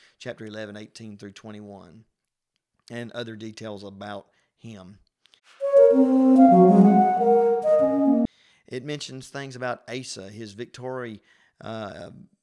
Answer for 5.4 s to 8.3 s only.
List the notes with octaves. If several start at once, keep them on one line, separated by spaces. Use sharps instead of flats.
C#5
A#4
C4
F5
F#3
G#3
F#5
A#4
D#5
C#4
A#3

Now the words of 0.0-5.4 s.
chapter 11, 18 through 21, and other details about him.